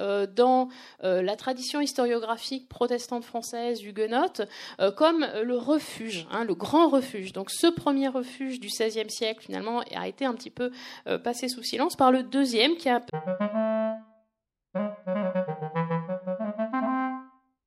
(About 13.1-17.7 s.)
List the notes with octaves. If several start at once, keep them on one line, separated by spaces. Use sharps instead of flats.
D#3
F#3
G#3
A3
F#3
G#3
F#3
G#3
F#3
F#3
D#3
D#3
E3
E3
F#3
F#3
A3
G#3
A3
C4
A3
C4